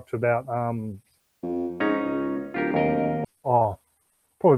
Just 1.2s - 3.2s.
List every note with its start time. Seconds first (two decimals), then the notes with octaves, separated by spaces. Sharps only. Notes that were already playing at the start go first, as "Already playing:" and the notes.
1.43 F2
1.80 G#2 C#4 D#4 A#5
2.04 C#2
2.54 D1 F4 G4 A#4
2.74 D#2 A#4 D#5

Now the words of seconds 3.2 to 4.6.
oh probably